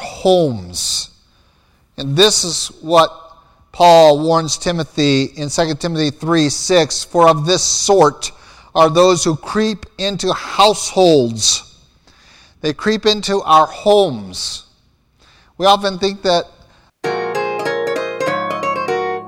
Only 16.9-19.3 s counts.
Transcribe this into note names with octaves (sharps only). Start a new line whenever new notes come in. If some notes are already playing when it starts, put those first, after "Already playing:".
A#2 F3 G#3 F#4 A#4
G#4 C5
D#5
A#4 C#5
C#5
C5 D#5
C5
G#2 F3 C#5
D#5
C#5
C5
F#4 A#4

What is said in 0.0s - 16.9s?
homes. And this is what Paul warns Timothy in 2 Timothy 3 6 For of this sort are those who creep into households, they creep into our homes. We often think that,